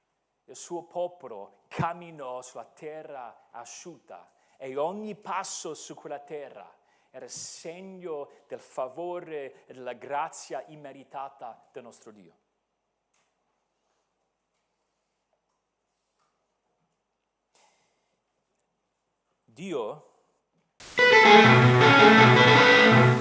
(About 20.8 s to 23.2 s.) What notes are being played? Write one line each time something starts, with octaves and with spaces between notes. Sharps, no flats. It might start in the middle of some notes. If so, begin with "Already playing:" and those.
B4
A4
A3 G#4
B2
B2
C#4 A4
A3 G#4
B2 A4
B2 B4
A4
C#4 B4
A3
B2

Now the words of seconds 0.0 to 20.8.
Il suo popolo camminò sulla terra asciutta e ogni passo su quella terra era segno del favore e della grazia immeritata del nostro Dio. Dio